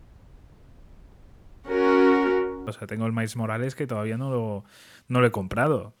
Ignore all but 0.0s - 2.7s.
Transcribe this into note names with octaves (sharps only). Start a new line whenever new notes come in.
C#4 F#4 A#4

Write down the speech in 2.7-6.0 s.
O sea, tengo el Miles Morales que todavía no lo, no lo he comprado.